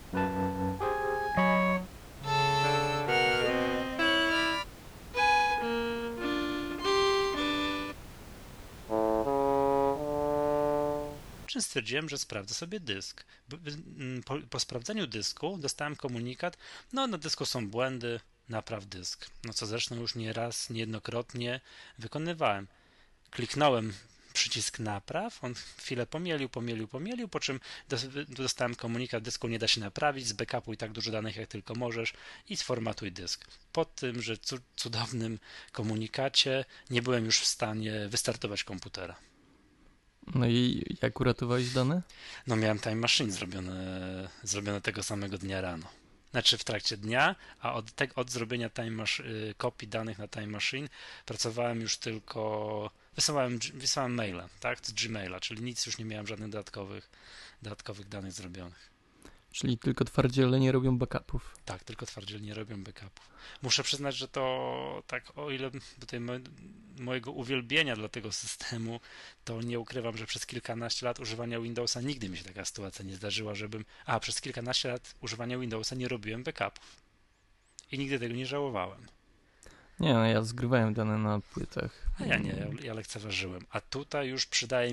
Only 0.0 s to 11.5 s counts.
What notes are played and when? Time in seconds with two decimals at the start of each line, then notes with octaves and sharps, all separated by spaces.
0.13 F#2 B4 A5
0.80 G4 G#4 C5 G#5
1.37 F#3 C#5 D#5 B5
2.22 C#3 A4 E6
2.63 D3
3.07 B2 A#4 F#5 F6
3.44 C4 D#5
3.99 E4 C#5 F#6
4.32 D5 B5 F6
5.14 B4 G#5
5.59 A#3
6.18 D4 F4
6.79 G4 C6
7.35 D4 B4
8.90 A2
9.25 C#3
9.97 D3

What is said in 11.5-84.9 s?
czym stwierdziłem, że sprawdzę sobie dysk. Po, po sprawdzeniu dysku dostałem komunikat, no na dysku są błędy, napraw dysk. No co zresztą już nie raz, niejednokrotnie wykonywałem. Kliknąłem przycisk napraw, on chwilę pomielił, pomielił, pomielił, po czym dostałem komunikat, dysku nie da się naprawić, z backupu tak dużo danych jak tylko możesz i sformatuj dysk. Po tym, że cudownym komunikacie nie byłem już w stanie wystartować komputera. No i jak uratowałeś dane? No miałem time machine zrobione, zrobione tego samego dnia rano znaczy w trakcie dnia, a od, te, od zrobienia time y, kopii danych na Time Machine pracowałem już tylko, wysyłałem, wysyłałem maila, tak, z Gmaila, czyli nic już nie miałem żadnych dodatkowych, dodatkowych danych zrobionych. Czyli tylko twardziele nie robią backupów. Tak, tylko twardziele nie robią backupów. Muszę przyznać, że to tak, o ile tutaj mojego uwielbienia dla tego systemu, to nie ukrywam, że przez kilkanaście lat używania Windowsa nigdy mi się taka sytuacja nie zdarzyła, żebym. A, przez kilkanaście lat używania Windowsa nie robiłem backupów. I nigdy tego nie żałowałem. Nie, no ja zgrywałem dane na płytach. A ja nie, ja, ja lekceważyłem. A tutaj już przydaje